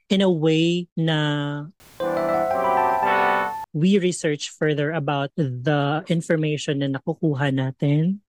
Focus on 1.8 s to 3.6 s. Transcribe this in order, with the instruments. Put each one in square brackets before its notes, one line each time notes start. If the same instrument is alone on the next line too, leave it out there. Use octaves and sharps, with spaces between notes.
[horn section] E3 G3 B3 D4 [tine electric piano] C5
[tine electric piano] E5
E5
F#5
[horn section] F#2 F#3 C4 G4 [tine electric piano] G5
[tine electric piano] B5
A5
G5
[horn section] C3 G3 B3 F#4 A4 [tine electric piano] A5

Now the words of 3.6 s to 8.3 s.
we research further about the information na nakukuha natin.